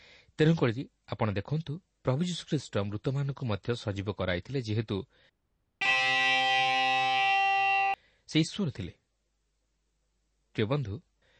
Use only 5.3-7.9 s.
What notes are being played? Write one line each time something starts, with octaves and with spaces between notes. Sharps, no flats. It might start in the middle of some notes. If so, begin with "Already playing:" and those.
G4 C5